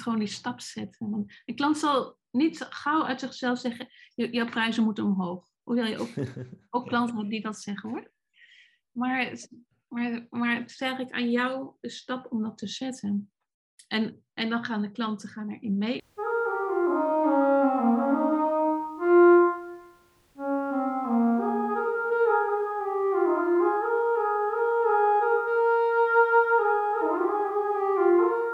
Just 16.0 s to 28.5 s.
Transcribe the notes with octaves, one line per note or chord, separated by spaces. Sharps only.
G#4
A#4
G4
F4
C#4
D#4
C#4
C4
A#3
C#4
D#4
D#4
F4
C#4
C4
A#3
G#4
G#4
A#4
A#4
A#4
G#4
G#4
G4
F4
D#4
F4
G#4
A#4
G#4
A#4
G#4
A#4
A#4
G#4
A#4
D#4
F4
G4
G#4
G4
G#4
G#4
G4
F4
A#4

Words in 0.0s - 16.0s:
gewoon die stap zetten. Want een klant zal niet gauw uit zichzelf zeggen, "Je- jouw prijzen moeten omhoog. Hoewel je ook, ook klanten hebt die dat zeggen hoor. Maar, maar, maar het is eigenlijk aan jou de stap om dat te zetten. En, en dan gaan de klanten gaan erin mee.